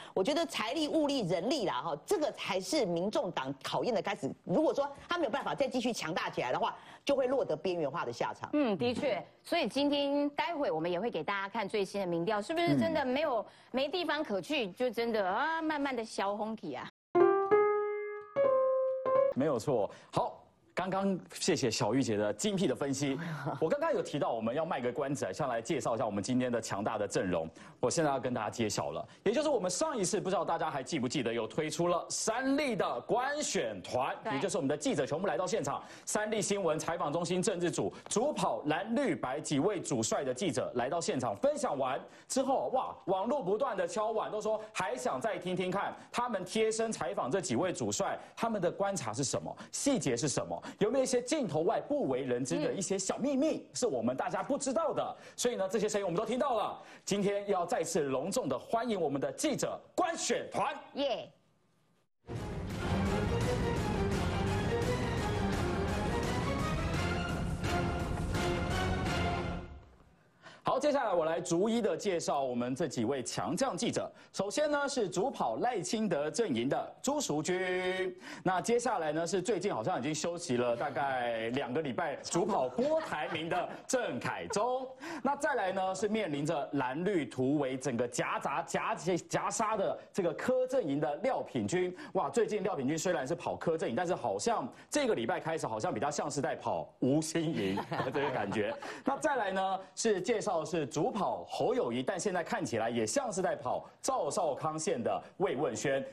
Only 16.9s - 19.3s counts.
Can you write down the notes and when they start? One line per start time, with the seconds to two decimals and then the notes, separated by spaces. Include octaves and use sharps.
17.15 F4
17.20 G4
17.51 G#4
18.36 C#5
18.44 C5
19.06 C5
19.15 C#5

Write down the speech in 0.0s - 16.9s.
我觉得财力、物力、人力啦，哈，这个才是民众党考验的开始。如果说他没有办法再继续强大起来的话，就会落得边缘化的下场。嗯，的确。所以今天待会我们也会给大家看最新的民调，是不是真的没有没地方可去，就真的啊，慢慢的消红体啊？